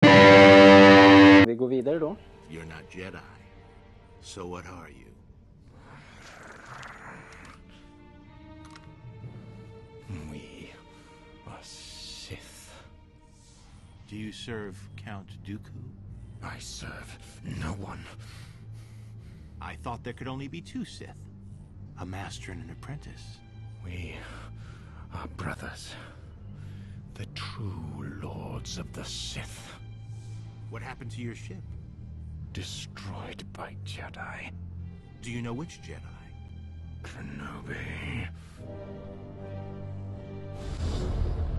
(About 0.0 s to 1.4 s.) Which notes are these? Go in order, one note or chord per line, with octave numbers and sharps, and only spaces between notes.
D4 B4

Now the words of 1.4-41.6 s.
vi går vidare då. You're not Jedi. So what are you? We are Sith. Do you serve Count Dooku? I serve no one. I thought there could only be two Sith. A master and an apprentice. We are brothers. The true lords of the Sith. What happened to your ship? Destroyed by Jedi. Do you know which Jedi? Kenobi.